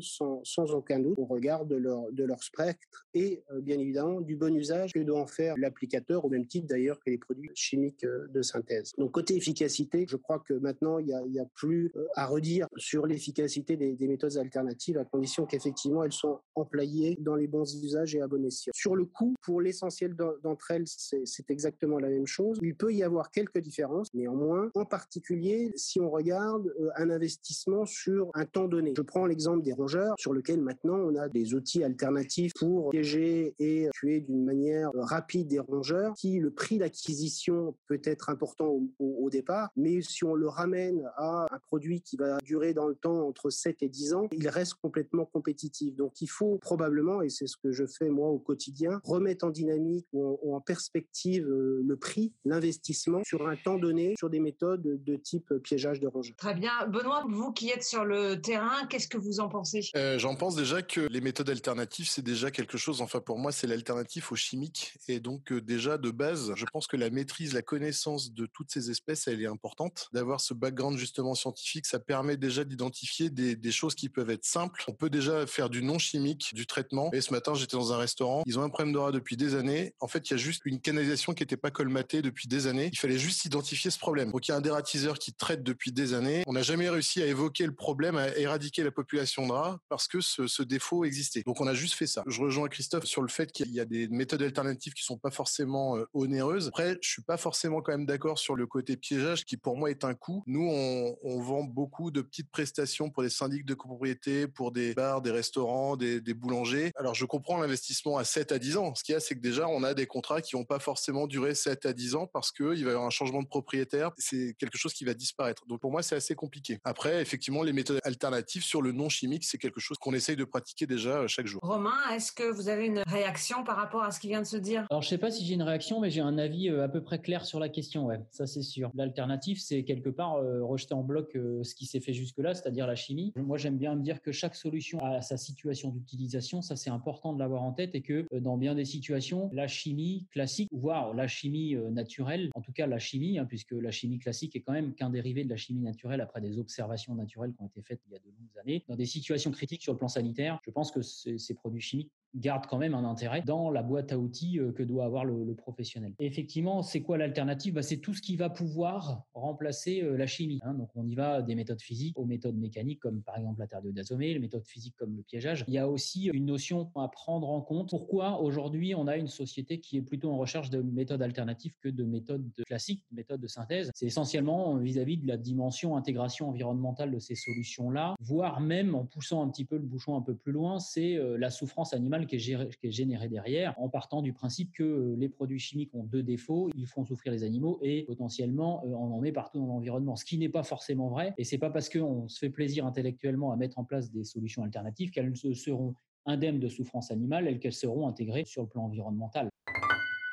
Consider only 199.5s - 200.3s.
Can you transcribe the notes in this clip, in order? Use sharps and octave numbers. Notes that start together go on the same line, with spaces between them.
B6
C7
D6
F#6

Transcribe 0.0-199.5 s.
sans, aucun doute au regard de leur, spectre et euh, bien évidemment du bon usage que doit en faire l'applicateur au même titre d'ailleurs que les produits chimiques euh, de synthèse. Donc côté efficacité, je crois que maintenant il n'y a, plus à redire sur l'efficacité des, des méthodes alternatives à condition qu'effectivement elles sont employées dans les bons usages et à bon escient. Sur le coût, pour l'essentiel d'entre elles, c'est exactement la même chose. Il peut y avoir quelques différences, néanmoins, en particulier si on regarde euh, un investissement sur un temps donné. Je prends l'exemple des rongeurs, sur lequel maintenant on a des outils alternatifs pour piéger et tuer d'une manière rapide des rongeurs, qui le prix d'acquisition peut être important au, au, départ, mais si on le ramène à un produit qui va durer dans le temps entre 7 et 10 ans, il reste complètement compétitif. Donc il faut probablement, et c'est ce que je je fais moi au quotidien, remettre en dynamique ou en, perspective euh, le prix, l'investissement sur un temps donné, sur des méthodes de type piégeage de rongeurs. Très bien. Benoît, vous qui êtes sur le terrain, qu'est-ce que vous en pensez? Euh, J'en pense déjà que les méthodes alternatives, c'est déjà quelque chose, enfin pour moi, c'est l'alternative aux chimiques. Et donc euh, déjà de base, je pense que la maîtrise, la connaissance de toutes ces espèces, elle est importante. D'avoir ce background justement scientifique, ça permet déjà d'identifier des, des choses qui peuvent être simples. On peut déjà faire du non chimique, du traitement. Et ce matin, dans un restaurant. Ils ont un problème de rats depuis des années. En fait, il y a juste une canalisation qui n'était pas colmatée depuis des années. Il fallait juste identifier ce problème. Donc, il y a un dératiseur qui traite depuis des années. On n'a jamais réussi à évoquer le problème, à éradiquer la population de rats parce que ce, défaut existait. Donc, on a juste fait ça. Je rejoins Christophe sur le fait qu'il y a des méthodes alternatives qui sont pas forcément euh, onéreuses. Après, je suis pas forcément quand même d'accord sur le côté piégeage qui pour moi est un coût. Nous, on, on vend beaucoup de petites prestations pour des syndics de copropriété, pour des bars, des restaurants, des, des boulangers. Alors, je comprends l'investissement à 7 à 10 ans. Ce qu'il y a, c'est que déjà, on a des contrats qui n'ont pas forcément duré 7 à 10 ans parce qu'il va y avoir un changement de propriétaire. C'est quelque chose qui va disparaître. Donc pour moi, c'est assez compliqué. Après, effectivement, les méthodes alternatives sur le non chimique, c'est quelque chose qu'on essaye de pratiquer déjà euh, chaque jour. Romain, est-ce que vous avez une réaction par rapport à ce qui vient de se dire? Alors, je sais pas si j'ai une réaction, mais j'ai un avis euh, à peu près clair sur la question. Ouais, ça c'est sûr. L'alternative, c'est quelque part euh, rejeter en bloc ce qui s'est fait jusque-là, c'est-à-dire la chimie. Moi, j'aime bien me dire que chaque solution a sa situation d'utilisation. Ça, c'est important de l'avoir en tête et que dans bien des situations, la chimie classique, voire la chimie naturelle, en tout cas la chimie, hein, puisque la chimie classique est quand même qu'un dérivé de la chimie naturelle après des observations naturelles qui ont été faites il y a de longues années. Dans des situations critiques sur le plan sanitaire, je pense que ces produits chimiques garde quand même un intérêt dans la boîte à outils euh, que doit avoir le, professionnel. effectivement, c'est quoi l'alternative? Bah, C'est tout ce qui va pouvoir remplacer euh, la chimie. Hein. Donc on y va des méthodes physiques aux méthodes mécaniques comme par exemple la de les méthodes physiques comme le piégeage. Il y a aussi une notion à prendre en compte. Pourquoi aujourd'hui on a une société qui est plutôt en recherche de méthodes alternatives que de méthodes classiques, de méthodes de synthèse? C'est essentiellement vis-à-vis -vis de la dimension intégration environnementale de ces solutions-là, voire même en poussant un petit peu le bouchon un peu plus loin, c'est euh, la souffrance animale qui est, généré, derrière, en partant du principe que euh, les produits chimiques ont deux défauts, ils font souffrir les animaux et potentiellement euh, on en met partout dans l'environnement, ce qui n'est pas forcément vrai. Et c'est pas parce qu'on se fait plaisir intellectuellement à mettre en place des solutions alternatives qu'elles seront indemnes de souffrance animale, elles qu'elles seront intégrées sur le plan environnemental.